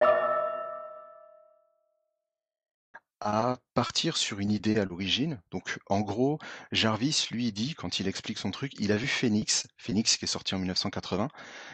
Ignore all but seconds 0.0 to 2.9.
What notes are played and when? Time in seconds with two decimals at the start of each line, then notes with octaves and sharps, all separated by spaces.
0.01 D#5 E5 B5 D6 E6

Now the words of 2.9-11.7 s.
à partir sur une idée à l'origine. Donc, en gros, Jarvis, lui, dit, quand il explique son truc, il a vu Phoenix, Phoenix qui est sorti en 1980,